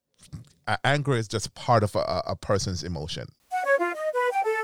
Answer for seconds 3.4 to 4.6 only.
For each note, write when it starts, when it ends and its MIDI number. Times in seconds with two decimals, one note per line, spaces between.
3.51 3.64 78
3.65 3.75 73
3.79 3.91 65
3.95 4.08 75
4.14 4.28 71
4.32 4.42 79
4.44 4.61 69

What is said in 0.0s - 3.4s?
Anger is just part of a, a person's emotion.